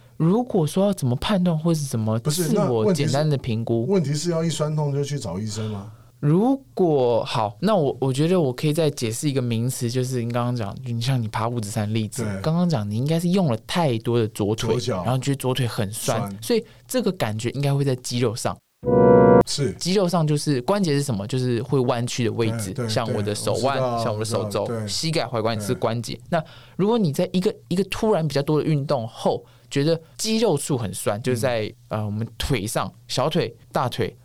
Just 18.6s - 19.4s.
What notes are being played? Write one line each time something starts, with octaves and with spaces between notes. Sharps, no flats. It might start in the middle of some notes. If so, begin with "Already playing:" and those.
C#2 B2 F#3 A#3 B4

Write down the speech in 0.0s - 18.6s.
如果说要怎么判断，或是怎么不是自我简单的评估，问题是要一酸痛就去找医生吗？如果好，那我我觉得我可以再解释一个名词，就是你刚刚讲，你像你爬五指山例子，刚刚讲你应该是用了太多的左腿左，然后觉得左腿很酸，酸所以这个感觉应该会在肌肉上。